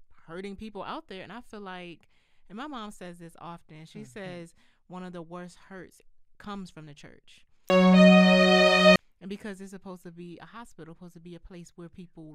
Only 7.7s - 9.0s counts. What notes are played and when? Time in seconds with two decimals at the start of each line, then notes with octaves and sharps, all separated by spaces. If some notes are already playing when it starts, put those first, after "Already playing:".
Already playing: F#3 C#5
7.96 D#5